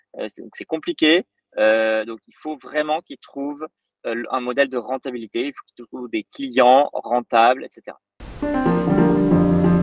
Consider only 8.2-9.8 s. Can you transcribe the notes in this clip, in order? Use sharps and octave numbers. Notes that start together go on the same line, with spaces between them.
D4
C4
F3 A#3 D4
D3 G3
F3 A#3
G3
F2 F3
D4
F3